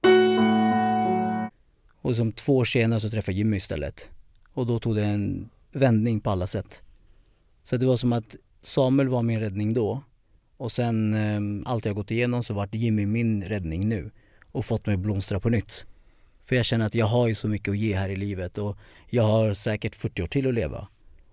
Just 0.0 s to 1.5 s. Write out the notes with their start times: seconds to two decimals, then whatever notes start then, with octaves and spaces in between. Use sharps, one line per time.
0.03 A2 F#4 F#5
0.37 A2
0.71 A2
1.05 F#3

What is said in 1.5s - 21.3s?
Och som två år senare så träffade jag Jimmy istället. Och då tog det en vändning på alla sätt. Så det var som att Samuel var min räddning då. Och sen eh, allt jag gått igenom så vart Jimmy min räddning nu. Och fått mig blomstra på nytt. För jag känner att jag har ju så mycket att ge här i livet och jag har säkert 40 år till att leva.